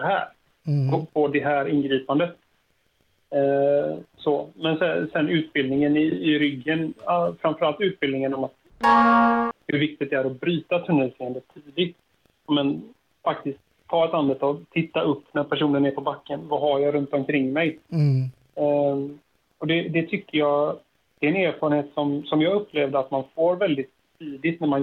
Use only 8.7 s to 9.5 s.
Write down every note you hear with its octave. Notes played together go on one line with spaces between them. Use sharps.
A#3 C#5 G#5 A#5